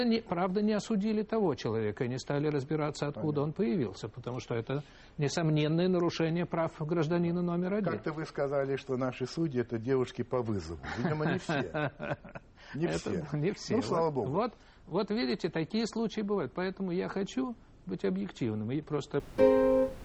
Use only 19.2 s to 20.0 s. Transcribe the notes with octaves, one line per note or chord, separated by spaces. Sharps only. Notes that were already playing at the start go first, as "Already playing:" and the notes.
C4 G#4 A#4 C5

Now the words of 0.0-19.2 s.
не, правда, не осудили того человека и не стали разбираться, откуда он появился, потому что это несомненное нарушение прав гражданина номер один. Как-то вы сказали, что наши судьи это девушки по вызову. Видимо, не все. Не все. Не все. Ну, слава богу. Вот, вот видите, такие случаи бывают. Поэтому я хочу быть объективным. И просто